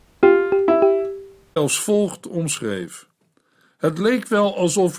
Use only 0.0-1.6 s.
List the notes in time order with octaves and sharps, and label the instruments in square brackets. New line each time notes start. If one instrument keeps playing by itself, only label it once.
[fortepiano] F4 [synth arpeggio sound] G4
[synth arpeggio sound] G4
[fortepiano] E4
[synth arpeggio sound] G4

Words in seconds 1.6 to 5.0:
als volgt omschreef. Het leek wel alsof